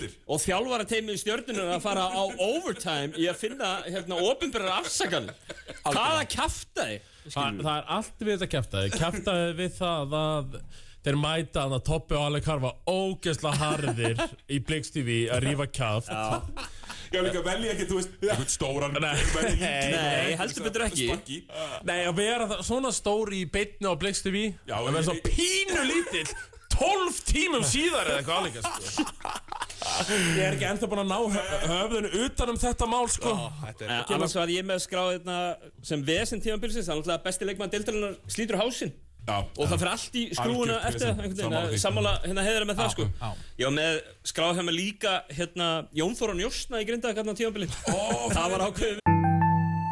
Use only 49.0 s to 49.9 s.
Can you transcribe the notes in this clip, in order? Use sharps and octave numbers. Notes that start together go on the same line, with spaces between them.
G2 E3 A5
G5
A5